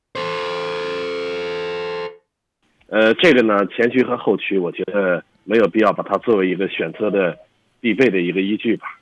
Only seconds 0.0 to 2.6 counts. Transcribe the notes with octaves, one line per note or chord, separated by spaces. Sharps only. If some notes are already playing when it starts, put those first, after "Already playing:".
A4 C5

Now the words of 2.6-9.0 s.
呃，这个呢，前驱和后驱，我觉得没有必要把它作为一个选车的必备的一个依据吧。